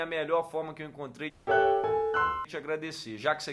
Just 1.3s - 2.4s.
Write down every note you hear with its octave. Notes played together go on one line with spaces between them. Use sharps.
G4 A4 C#5 E5 G5 F#6
A4 G#5
C6 E6 F#6